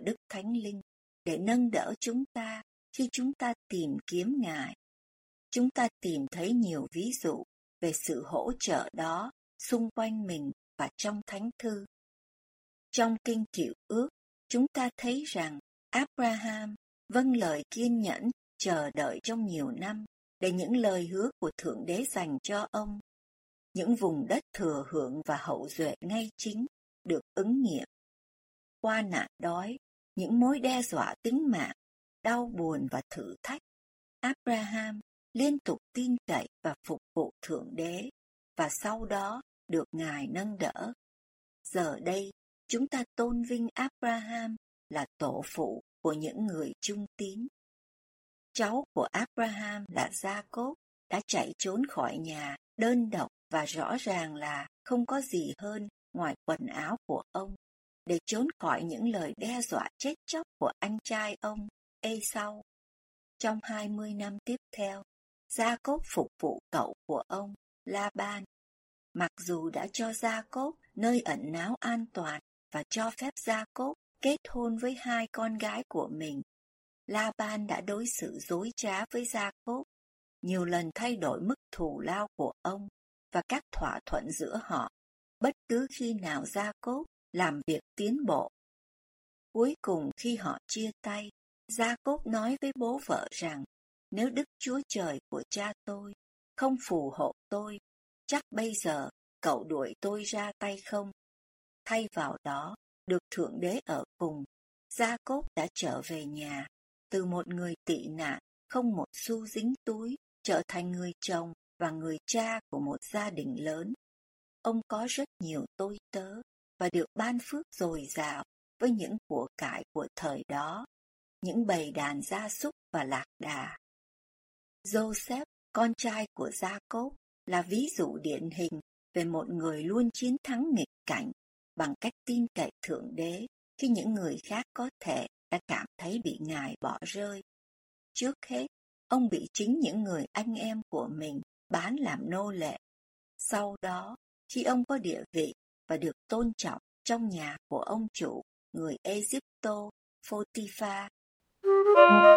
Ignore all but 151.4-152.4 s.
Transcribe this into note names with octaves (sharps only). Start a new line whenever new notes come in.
G4
G#4
F4 D5
G#3
D#5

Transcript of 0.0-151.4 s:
Đức Thánh Linh để nâng đỡ chúng ta khi chúng ta tìm kiếm Ngài. Chúng ta tìm thấy nhiều ví dụ về sự hỗ trợ đó xung quanh mình và trong Thánh Thư. Trong Kinh Cựu Ước, chúng ta thấy rằng Abraham vâng lời kiên nhẫn chờ đợi trong nhiều năm để những lời hứa của Thượng Đế dành cho ông những vùng đất thừa hưởng và hậu duệ ngay chính được ứng nghiệm. Qua nạn đói, những mối đe dọa tính mạng, đau buồn và thử thách, Abraham liên tục tin cậy và phục vụ Thượng Đế và sau đó được Ngài nâng đỡ. Giờ đây, chúng ta tôn vinh Abraham là tổ phụ của những người trung tín. Cháu của Abraham là Gia Cốt đã chạy trốn khỏi nhà đơn độc và rõ ràng là không có gì hơn ngoài quần áo của ông để trốn khỏi những lời đe dọa chết chóc của anh trai ông, Esau. Trong 20 năm tiếp theo, Gia Cốp phục vụ cậu của ông, La-ban. Mặc dù đã cho Gia Cốp nơi ẩn náu an toàn và cho phép Gia Cốp kết hôn với hai con gái của mình, La-ban đã đối xử dối trá với Gia Cốp, nhiều lần thay đổi mức thù lao của ông và các thỏa thuận giữa họ, bất cứ khi nào Gia cốt làm việc tiến bộ. Cuối cùng khi họ chia tay, Gia cốt nói với bố vợ rằng nếu Đức Chúa Trời của cha tôi không phù hộ tôi, chắc bây giờ cậu đuổi tôi ra tay không. Thay vào đó, được Thượng Đế ở cùng, Gia cốt đã trở về nhà, từ một người tị nạn, không một xu dính túi, trở thành người chồng và người cha của một gia đình lớn. Ông có rất nhiều tôi tớ và được ban phước dồi dào với những của cải của thời đó, những bầy đàn gia súc và lạc đà. Joseph, con trai của Gia Cốp, là ví dụ điển hình về một người luôn chiến thắng nghịch cảnh bằng cách tin cậy Thượng Đế khi những người khác có thể đã cảm thấy bị Ngài bỏ rơi. Trước hết, ông bị chính những người anh em của mình bán làm nô lệ. Sau đó, khi ông có địa vị và được tôn trọng trong nhà của ông chủ, người Egypto, Photifa,